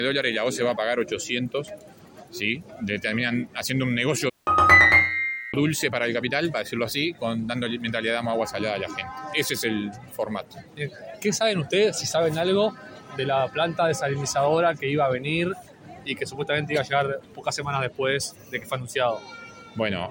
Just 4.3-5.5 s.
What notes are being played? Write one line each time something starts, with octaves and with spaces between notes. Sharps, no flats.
D#6
D#6
B6
A#6
C7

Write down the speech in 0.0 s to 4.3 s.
de dólares y la OCE va a pagar 800, ¿sí? terminan haciendo un negocio